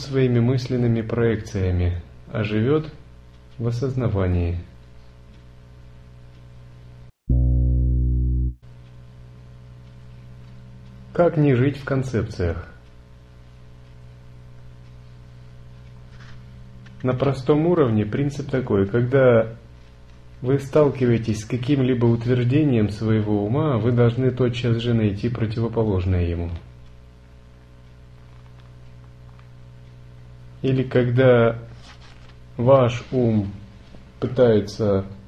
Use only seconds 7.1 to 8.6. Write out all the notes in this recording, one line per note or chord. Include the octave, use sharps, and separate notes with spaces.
B1